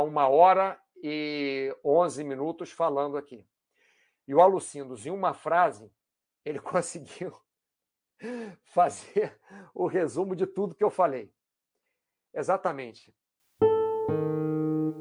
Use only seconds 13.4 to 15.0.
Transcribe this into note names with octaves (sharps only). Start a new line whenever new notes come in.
A4
D#3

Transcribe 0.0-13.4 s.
há uma hora e onze minutos falando aqui. E o Alucindos, em uma frase, ele conseguiu fazer o resumo de tudo que eu falei. Exatamente.